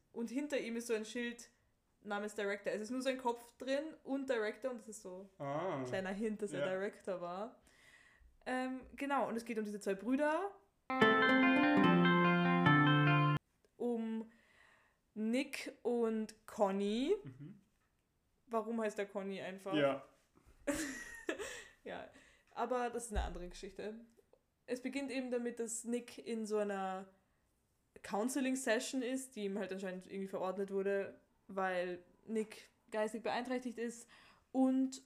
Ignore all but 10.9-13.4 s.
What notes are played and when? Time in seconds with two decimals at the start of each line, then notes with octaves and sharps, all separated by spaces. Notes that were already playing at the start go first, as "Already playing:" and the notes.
Already playing: C4
11.01 A3 A4
11.22 C5
11.29 C4
11.43 F4
11.56 D4
11.63 C4
11.77 G3
11.84 F3 A4
12.05 C5
12.25 F4
12.45 C4
12.66 D3 A4
12.87 C5
13.07 F4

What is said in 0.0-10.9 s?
und hinter ihm ist so ein Schild namens Director. Es ist nur sein Kopf drin und Director und das ist so Ah. ein kleiner Hint, dass Ja. er Director war. Ähm, genau, und es geht um diese zwei Brüder,